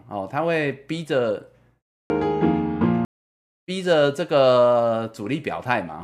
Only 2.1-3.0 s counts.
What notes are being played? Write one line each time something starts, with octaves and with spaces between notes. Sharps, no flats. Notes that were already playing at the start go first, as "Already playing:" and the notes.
Already playing: D#2 D#3 G#3 A#4
G#4
F2 D#3 A#3 G#4
A#2 F3 A#3